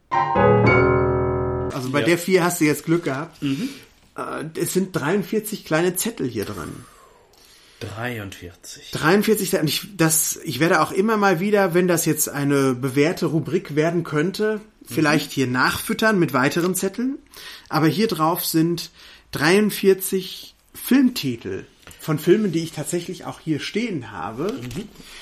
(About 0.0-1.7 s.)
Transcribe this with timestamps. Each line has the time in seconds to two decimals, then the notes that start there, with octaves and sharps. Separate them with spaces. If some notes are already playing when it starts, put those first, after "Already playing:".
0.11 G5 A#5 C6
0.35 D#1 G#4 B4 C#5
0.64 E1 C#3 C6 F6 C#7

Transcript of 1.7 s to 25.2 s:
Also bei Ja. der Vier hast du jetzt Glück gehabt. Äh, Es sind 43 kleine Zettel hier drin. 43. 43, und ich, das, ich werde auch immer mal wieder, wenn das jetzt eine bewährte Rubrik werden könnte, vielleicht hier nachfüttern mit weiteren Zetteln. Aber hier drauf sind 43 Filmtitel von Filmen, die ich tatsächlich auch hier stehen habe.